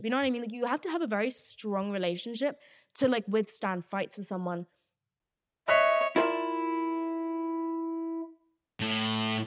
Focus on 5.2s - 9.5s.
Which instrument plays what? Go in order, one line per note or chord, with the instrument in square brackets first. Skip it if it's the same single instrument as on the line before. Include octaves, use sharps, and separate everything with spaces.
[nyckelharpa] C#5 [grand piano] D#5 F#6 B6 [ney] E5
[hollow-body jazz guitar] E4 F4 A#4 C5 D5 E5
[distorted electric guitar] A2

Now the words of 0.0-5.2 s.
You know what I mean? Like you have to have a very strong relationship to like withstand fights with someone,